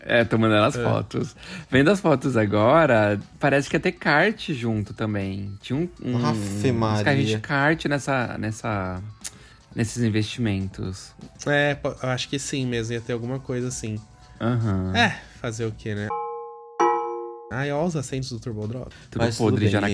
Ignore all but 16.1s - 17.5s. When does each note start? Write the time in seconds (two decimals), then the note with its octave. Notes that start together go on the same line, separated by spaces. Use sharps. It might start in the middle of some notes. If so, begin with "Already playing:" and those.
Already playing: A#4 G#5 C6
16.80 F4 A#4 G#5 C6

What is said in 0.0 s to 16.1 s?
É, tô mandando as É. fotos. Vendo as fotos agora, parece que ia ter kart junto também. Tinha um, um Afe uns carrinhos de kart nessa, nessa, nesses investimentos. É, eu acho que sim mesmo, ia ter alguma coisa assim. Aham. É, fazer o quê, né?